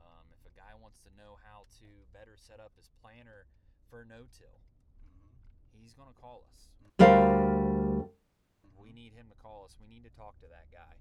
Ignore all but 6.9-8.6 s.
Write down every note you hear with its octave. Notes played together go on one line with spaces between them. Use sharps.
D2 G3 A#4 C5 F5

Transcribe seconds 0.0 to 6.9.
Um, if a guy wants to know how to better set up his planter for no-till, Mhm. He's going to call us.